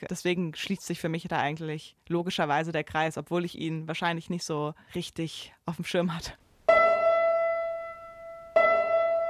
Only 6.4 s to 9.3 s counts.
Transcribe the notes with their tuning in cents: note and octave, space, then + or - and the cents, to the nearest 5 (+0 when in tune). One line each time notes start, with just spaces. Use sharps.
E5 +15
E5 +15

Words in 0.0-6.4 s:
Äh, Deswegen schließt sich für mich da eigentlich logischerweise der Kreis, obwohl ich ihn wahrscheinlich nicht so richtig auf dem Schirm hatte.